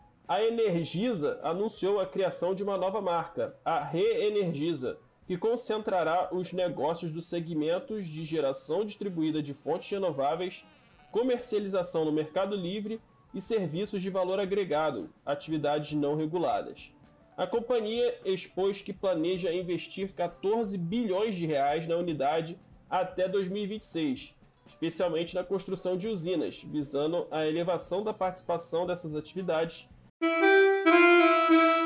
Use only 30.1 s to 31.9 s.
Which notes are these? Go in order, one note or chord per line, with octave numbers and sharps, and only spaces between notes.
E4
G4
E4
F4
E4
E4